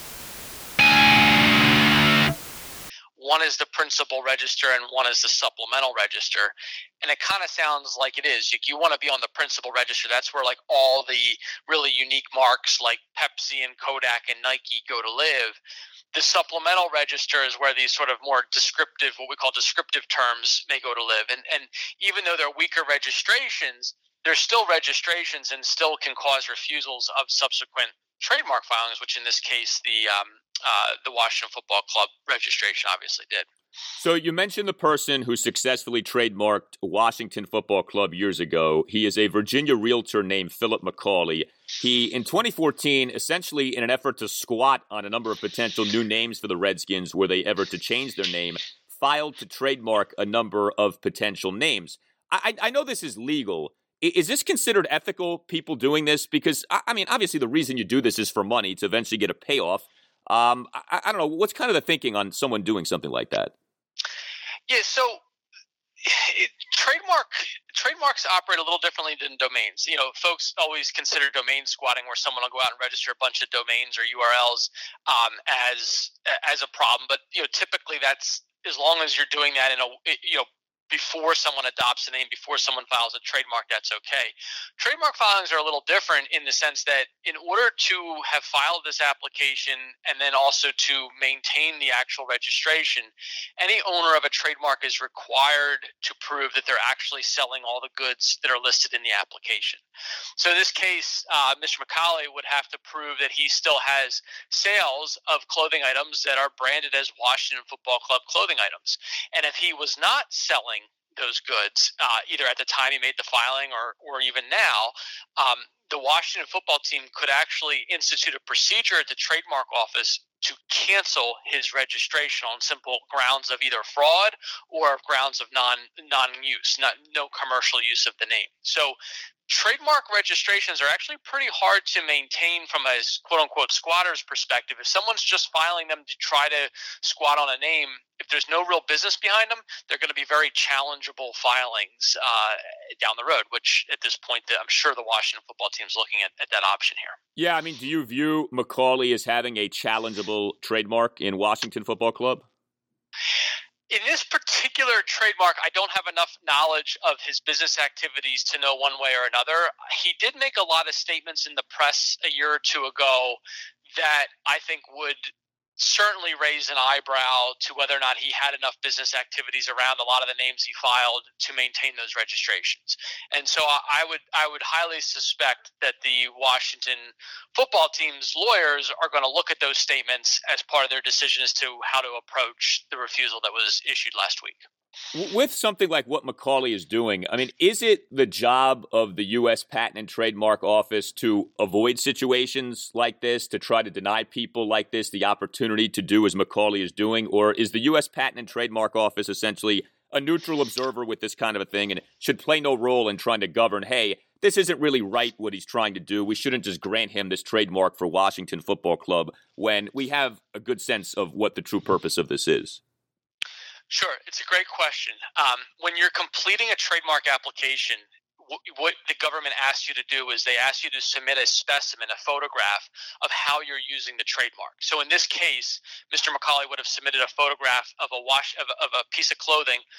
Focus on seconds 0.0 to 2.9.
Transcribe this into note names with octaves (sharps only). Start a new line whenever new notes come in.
D2 G#5